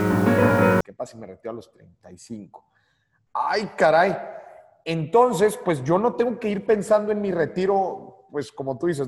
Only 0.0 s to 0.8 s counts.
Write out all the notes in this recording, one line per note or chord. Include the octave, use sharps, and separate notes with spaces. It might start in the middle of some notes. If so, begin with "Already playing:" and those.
Already playing: G#2 F#3
A#1
A#3 C#5
B4
A#1
A#4
F#3 B4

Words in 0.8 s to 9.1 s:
¿Qué pasa si me retiro a los 35? ay, caray. Entonces, pues yo no tengo que ir pensando en mi retiro, pues como tú dices,